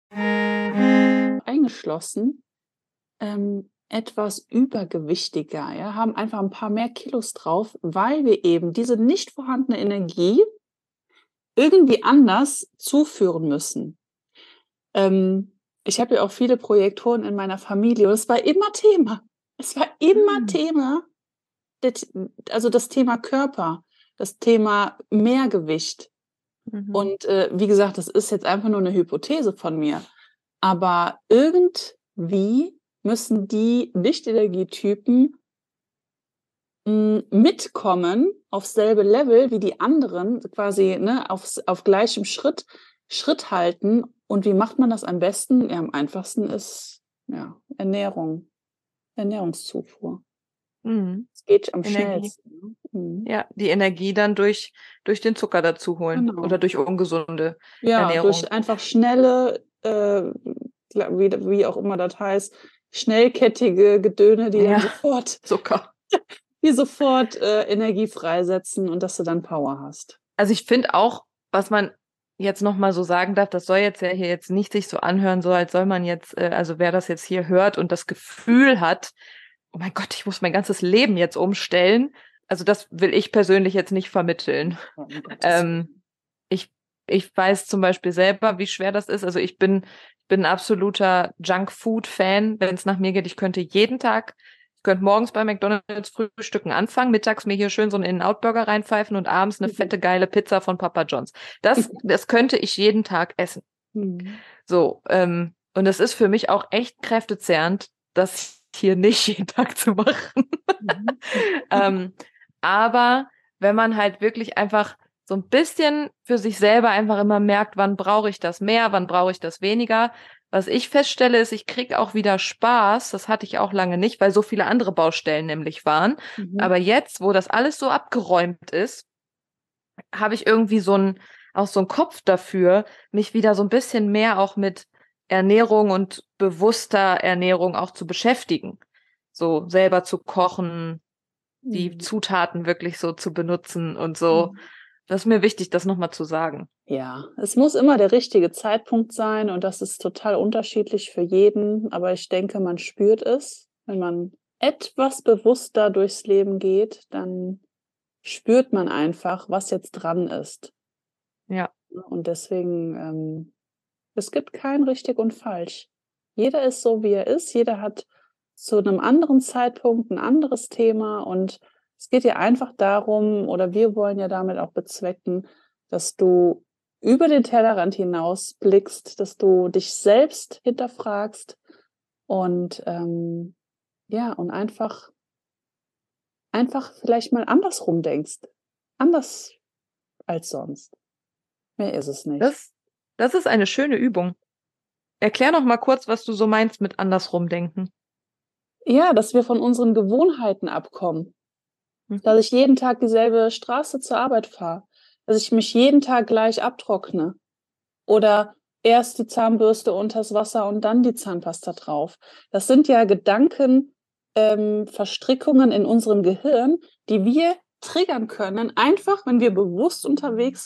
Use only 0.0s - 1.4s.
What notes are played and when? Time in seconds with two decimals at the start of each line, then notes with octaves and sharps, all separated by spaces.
0.15 G#3 A#4
0.72 G#3 C4